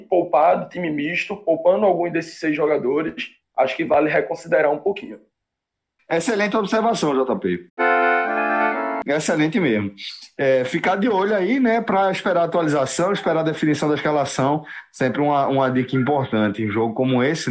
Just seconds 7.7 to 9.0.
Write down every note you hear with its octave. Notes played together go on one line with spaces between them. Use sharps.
C4 F4 A4 F#5
F#5
A3 D4 F4 A4 G5
G#5
G5
F#5
A#3 C#4 E4 A4 F5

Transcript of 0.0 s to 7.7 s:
poupado, time misto, poupando algum desses seis jogadores, acho que vale reconsiderar um pouquinho. Excelente observação, JP.